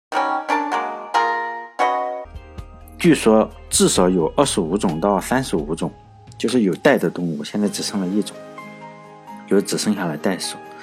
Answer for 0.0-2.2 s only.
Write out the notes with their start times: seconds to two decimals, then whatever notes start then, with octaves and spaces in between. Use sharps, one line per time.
0.12 D#3 F#3 G3 C#4
0.49 C#4 D4 A#4 A5
0.72 F#3 G#3 A#3
1.14 A#3 F4 G#4 A#4
1.79 C#4 F#4 B4 D#5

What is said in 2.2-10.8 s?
据说至少有二十五种到三十五种，就是有袋的动物，现在只剩了一种，就只剩下了袋鼠。